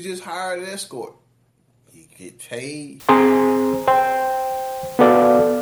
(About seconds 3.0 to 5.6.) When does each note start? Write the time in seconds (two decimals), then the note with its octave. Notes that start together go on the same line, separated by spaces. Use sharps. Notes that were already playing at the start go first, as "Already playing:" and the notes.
3.09 C4 G#4 C5 A#5 C6
3.88 C5 G5
4.99 B3 F#4 A4 D5 F5